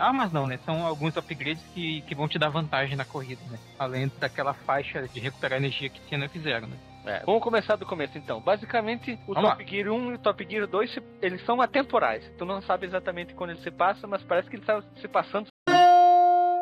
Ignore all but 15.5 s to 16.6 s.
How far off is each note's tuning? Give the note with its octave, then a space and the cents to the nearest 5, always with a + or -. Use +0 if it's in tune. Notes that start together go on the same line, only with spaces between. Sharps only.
F4 +25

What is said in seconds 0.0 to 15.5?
Armas não, né? São alguns upgrades que, que vão te dar vantagem na corrida, né? Além daquela faixa de recuperar energia que tinha no F-Zero, né? É, vamos começar do começo então. Basicamente, o vamos Top lá. Gear 1 e o Top Gear 2, eles são atemporais. Tu não sabe exatamente quando ele se passa, mas parece que ele está se passando